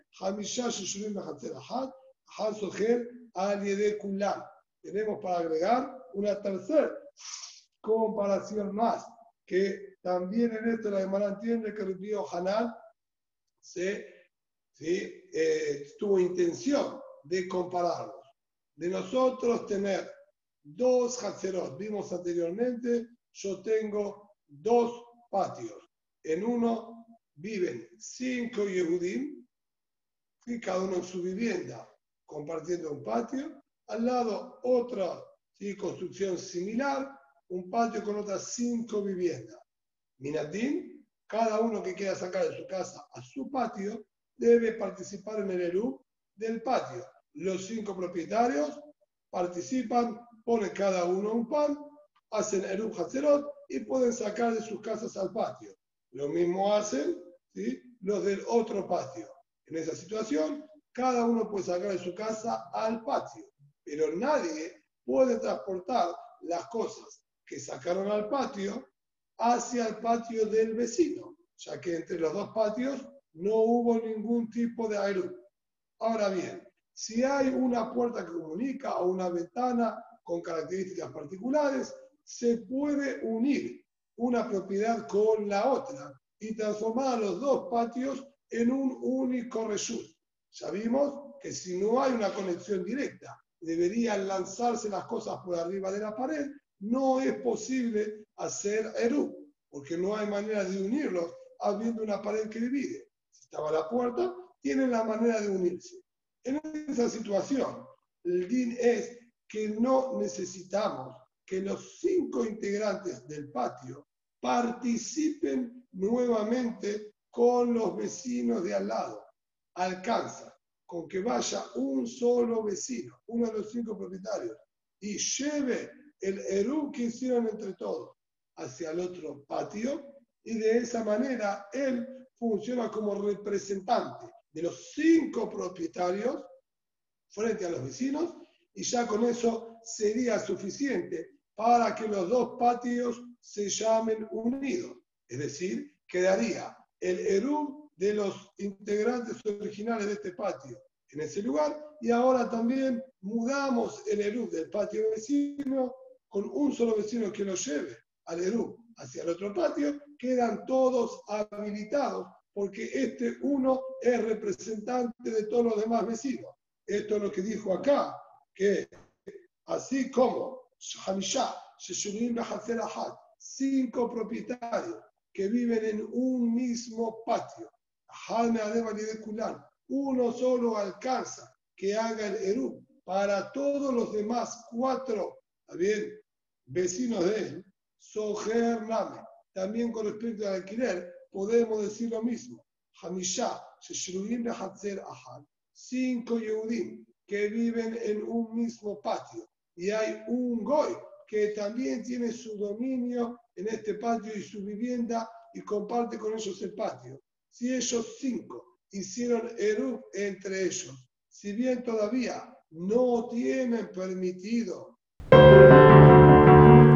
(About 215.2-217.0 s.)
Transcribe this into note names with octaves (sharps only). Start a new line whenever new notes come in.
D2 C5
G3
D3
D2
D2
D3
D2
A#3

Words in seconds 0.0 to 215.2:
hamisha shesheruim behatzer ehal. Ehal soher al de kulan. Tenemos para agregar una tercera comparación más, que también en esto la Gemara entiende que el río Hanal se, ¿sí? eh, tuvo intención de compararlos. De nosotros tener dos Hatzerot, vimos anteriormente, yo tengo dos patios. En uno viven cinco Yehudim, y cada uno en su vivienda, compartiendo un patio. Al lado otra ¿sí? construcción similar, un patio con otras cinco viviendas. Minatín, cada uno que quiera sacar de su casa a su patio debe participar en el ERU del patio. Los cinco propietarios participan, ponen cada uno un pan, hacen ERU Hatzerot y pueden sacar de sus casas al patio. Lo mismo hacen los del otro patio. En esa situación, cada uno puede sacar de su casa al patio, pero nadie puede transportar las cosas que sacaron al patio hacia el patio del vecino, ya que entre los dos patios no hubo ningún tipo de aire. Ahora bien, si hay una puerta que comunica o una ventana con características particulares, se puede unir una propiedad con la otra y transformar los dos patios en un único reshut. Ya vimos que si no hay una conexión directa, deberían lanzarse las cosas por arriba de la pared, no es posible hacer Eru, porque no hay manera de unirlos habiendo una pared que divide. Si estaba la puerta, tienen la manera de unirse. En esa situación, el DIN es que no necesitamos que los cinco integrantes del patio participen nuevamente con los vecinos de al lado. Alcanza con que vaya un solo vecino, uno de los cinco propietarios, y lleve el Eru que hicieron entre todos hacia el otro patio y de esa manera él funciona como representante de los cinco propietarios frente a los vecinos y ya con eso sería suficiente para que los dos patios se llamen unidos. Es decir, quedaría el Eru de los integrantes originales de este patio en ese lugar y ahora también mudamos el Eru del patio vecino con un solo vecino que lo lleve al Eru hacia el otro patio, quedan todos habilitados, porque este uno es representante de todos los demás vecinos. Esto es lo que dijo acá, que así como cinco propietarios que viven en un mismo patio, uno solo alcanza que haga el Eru para todos los demás cuatro, bien, vecinos de él, Soher Name. También con respecto al alquiler, podemos decir lo mismo. Hamishah, Sheshruim Behatzer Ahad. Cinco Yehudim que viven en un mismo patio. Y hay un Goy que también tiene su dominio en este patio y su vivienda y comparte con ellos el patio. Si ellos cinco hicieron Eru entre ellos, si bien todavía no tienen permitido